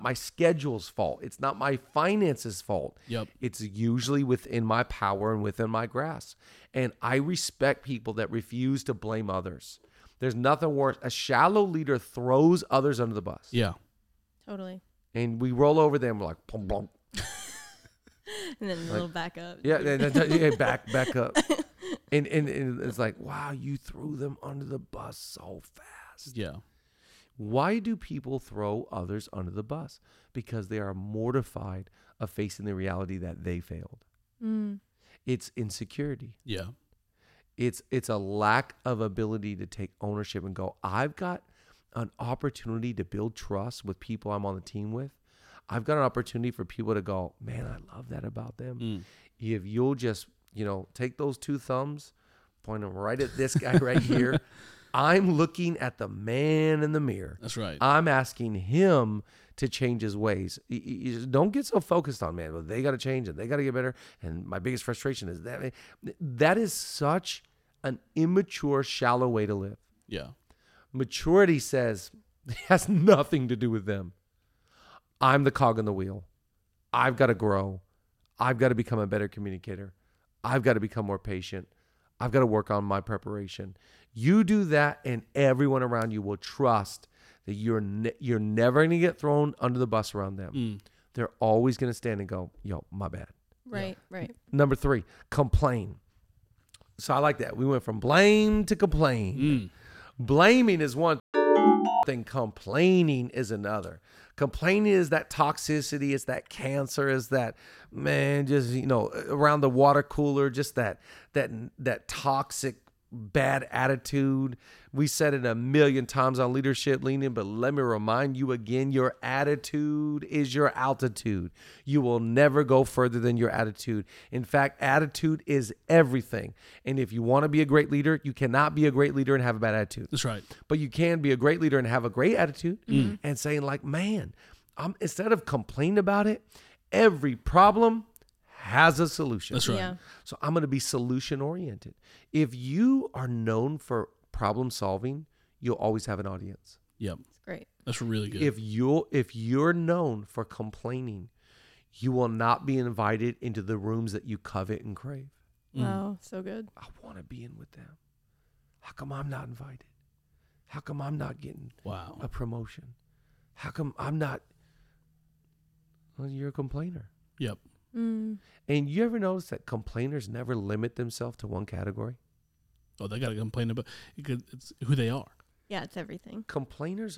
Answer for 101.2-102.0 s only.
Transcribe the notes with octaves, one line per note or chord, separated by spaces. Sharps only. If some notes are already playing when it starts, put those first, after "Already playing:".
D4 F#4 G#4 A4 D5 A#5
G#3 A3 D4 E4 F#4 G#5
G5
F5 F#5 A5 A#5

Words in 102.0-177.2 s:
thing, complaining is another. Complaining is that toxicity, it's that cancer, is that man, just you know, around the water cooler, just that that that toxic bad attitude. We said it a million times on Leadership Lean In, but let me remind you again your attitude is your altitude. You will never go further than your attitude. In fact, attitude is everything. And if you want to be a great leader, you cannot be a great leader and have a bad attitude. That's right. But you can be a great leader and have a great attitude mm. and saying, like, man, I'm instead of complaining about it, every problem has a solution. That's right. Yeah. So I'm going to be solution oriented. If you are known for problem solving, you'll always have an audience. Yep. It's great. That's really good. If you if you're known for complaining, you will not be invited into the rooms that you covet and crave. Mm. Wow, so good. I want to be in with them. How come I'm not invited? How come I'm not getting wow. a promotion? How come I'm not? Well, you're a complainer. Yep. Mm. And you ever notice that complainers never limit themselves to one category? Oh, they got to complain about because it's who they are. Yeah, it's everything. Complainers